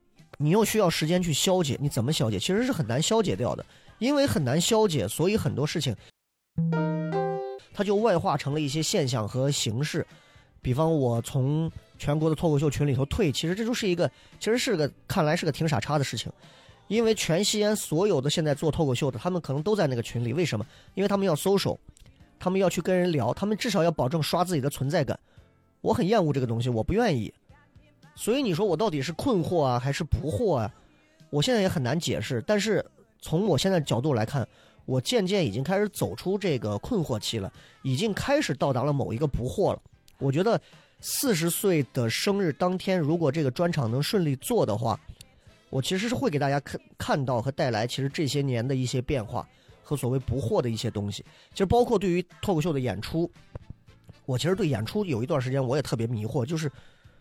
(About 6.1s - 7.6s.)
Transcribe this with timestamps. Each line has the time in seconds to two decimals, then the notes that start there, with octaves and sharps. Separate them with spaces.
6.58 E3
6.72 D#4 A#4
7.12 G4 C5